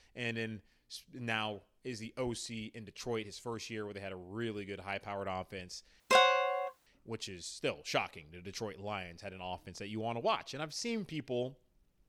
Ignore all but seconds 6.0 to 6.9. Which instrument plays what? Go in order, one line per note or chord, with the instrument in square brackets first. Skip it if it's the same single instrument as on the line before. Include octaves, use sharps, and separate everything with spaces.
[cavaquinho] C5 C#5 F#5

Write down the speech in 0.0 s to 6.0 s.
and then now is the OC in Detroit his first year where they had a really good high powered offense,